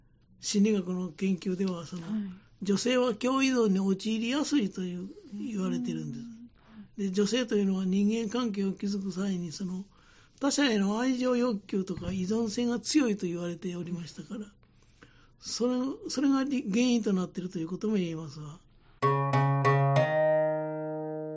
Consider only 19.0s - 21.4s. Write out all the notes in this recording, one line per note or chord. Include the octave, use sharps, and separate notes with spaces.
C#3
C#3
C#3
D#3